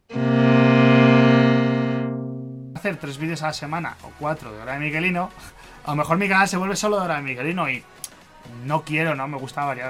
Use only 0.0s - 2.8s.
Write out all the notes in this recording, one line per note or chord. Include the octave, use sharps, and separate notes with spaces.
C3 A#3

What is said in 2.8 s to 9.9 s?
hacer tres vídeos a la semana o cuatro de hora de Miguelino, a lo mejor mi canal se vuelve solo de hora de Miguelino y no quiero, ¿no? Me gusta variar,